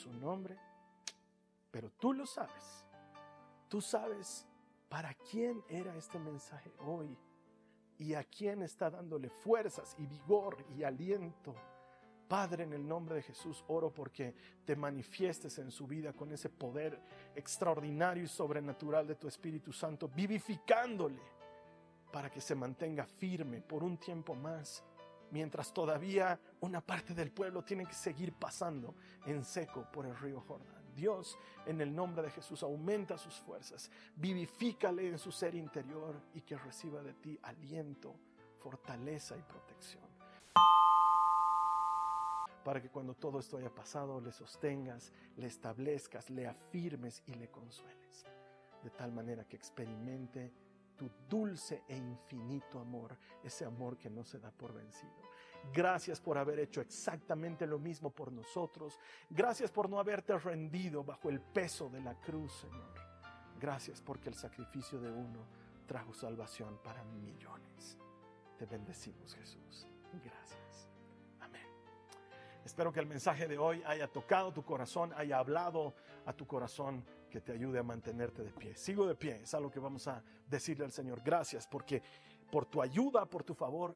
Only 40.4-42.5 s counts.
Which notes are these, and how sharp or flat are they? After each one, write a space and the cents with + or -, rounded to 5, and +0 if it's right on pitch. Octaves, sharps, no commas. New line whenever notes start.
A5 +0 C6 +0 D#6 -35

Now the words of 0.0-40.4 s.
su nombre, pero tú lo sabes. Tú sabes para quién era este mensaje hoy y a quién está dándole fuerzas y vigor y aliento Padre, en el nombre de Jesús, oro porque te manifiestes en su vida con ese poder extraordinario y sobrenatural de tu Espíritu Santo, vivificándole para que se mantenga firme por un tiempo más, mientras todavía una parte del pueblo tiene que seguir pasando en seco por el río Jordán. Dios, en el nombre de Jesús, aumenta sus fuerzas, vivifícale en su ser interior y que reciba de ti aliento, fortaleza y protección